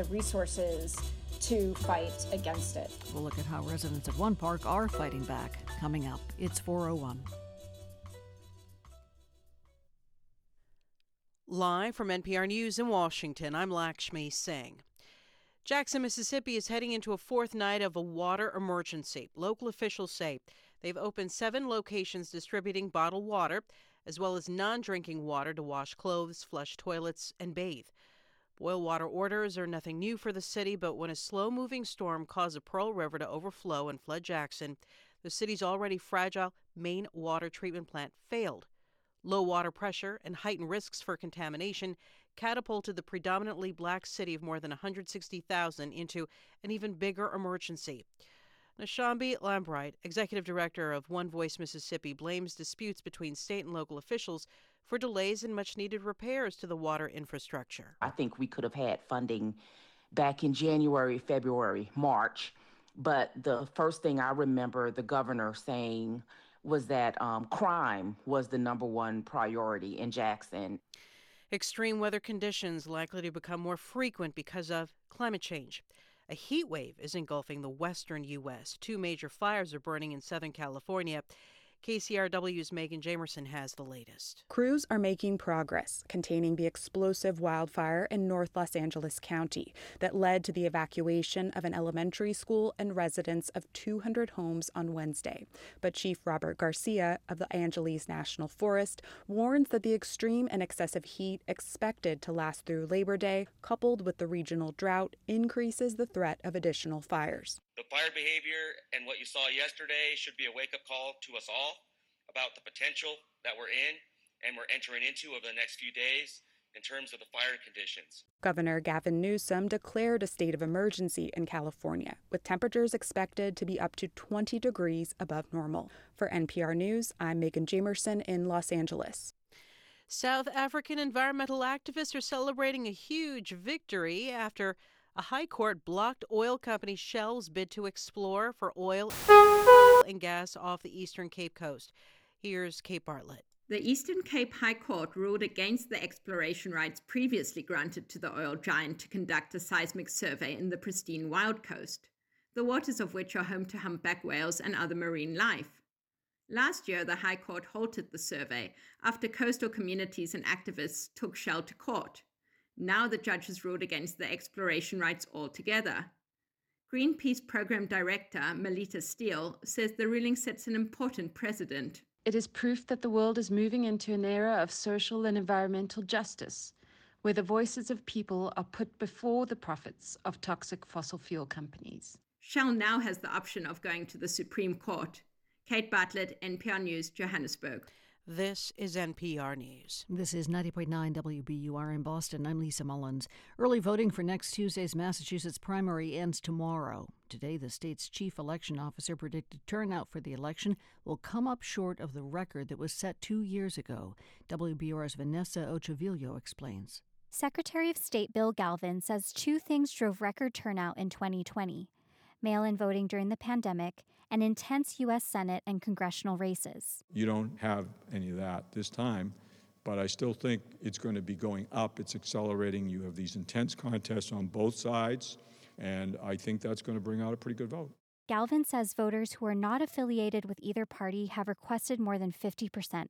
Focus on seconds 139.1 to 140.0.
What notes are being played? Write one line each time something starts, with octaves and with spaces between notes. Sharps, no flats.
G#4
B4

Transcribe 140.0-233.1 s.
and gas off the eastern Cape Coast. Here's Kate Bartlett. The Eastern Cape High Court ruled against the exploration rights previously granted to the oil giant to conduct a seismic survey in the pristine Wild Coast, the waters of which are home to humpback whales and other marine life. Last year, the High Court halted the survey after coastal communities and activists took Shell to court. Now the judge has ruled against the exploration rights altogether. Greenpeace Program Director Melita Steele says the ruling sets an important precedent. It is proof that the world is moving into an era of social and environmental justice, where the voices of people are put before the profits of toxic fossil fuel companies. Shell now has the option of going to the Supreme Court. Kate Bartlett, NPR News, Johannesburg. This is NPR News. This is 90.9 WBUR in Boston. I'm Lisa Mullins. Early voting for next Tuesday's Massachusetts primary ends tomorrow. Today, the state's chief election officer predicted turnout for the election will come up short of the record that was set two years ago. WBUR's Vanessa Ochavillo explains. Secretary of State Bill Galvin says two things drove record turnout in 2020 mail in voting during the pandemic, and intense U.S. Senate and congressional races. You don't have any of that this time, but I still think it's going to be going up. It's accelerating. You have these intense contests on both sides, and I think that's going to bring out a pretty good vote. Galvin says voters who are not affiliated with either party have requested more than 50%